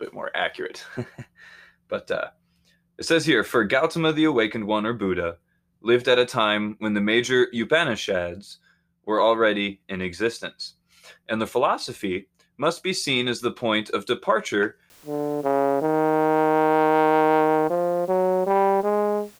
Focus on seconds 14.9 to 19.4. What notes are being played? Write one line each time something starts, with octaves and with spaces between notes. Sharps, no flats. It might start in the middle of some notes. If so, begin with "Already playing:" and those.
D3
C#3
D#3
F3
F#3
G3
G#3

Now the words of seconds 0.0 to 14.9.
bit more accurate. but uh, it says here for Gautama the Awakened One or Buddha lived at a time when the major Upanishads were already in existence, and the philosophy must be seen as the point of departure